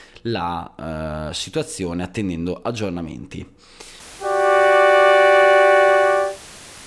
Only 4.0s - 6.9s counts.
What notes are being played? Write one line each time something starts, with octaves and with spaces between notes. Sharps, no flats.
F#4 G4 D5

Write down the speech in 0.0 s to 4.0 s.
la uh, situazione attendendo aggiornamenti.